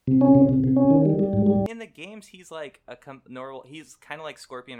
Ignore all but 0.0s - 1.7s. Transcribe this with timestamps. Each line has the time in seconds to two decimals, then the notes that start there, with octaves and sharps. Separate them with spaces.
0.07 C3
0.21 C#4
0.35 C3
0.49 C3
0.64 C3
0.76 C#4
0.90 D#3
1.05 G3
1.19 G3
1.33 G#2
1.46 G3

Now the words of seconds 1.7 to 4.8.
in the games, he's like a com- normal. He's kind of like Scorpion